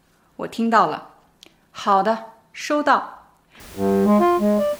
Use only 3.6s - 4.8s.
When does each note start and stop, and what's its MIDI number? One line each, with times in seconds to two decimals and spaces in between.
3.75 4.05 43
4.05 4.18 56
4.20 4.37 65
4.40 4.58 56
4.59 4.72 74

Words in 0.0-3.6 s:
我听到了。”“好的，收到。